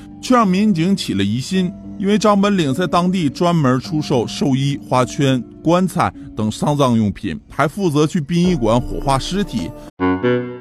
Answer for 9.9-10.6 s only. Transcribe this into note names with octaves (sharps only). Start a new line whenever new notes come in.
F#2
B2